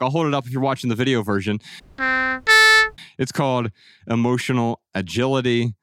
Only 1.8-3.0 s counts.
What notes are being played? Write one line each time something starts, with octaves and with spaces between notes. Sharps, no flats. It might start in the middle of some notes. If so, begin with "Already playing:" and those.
C4
A4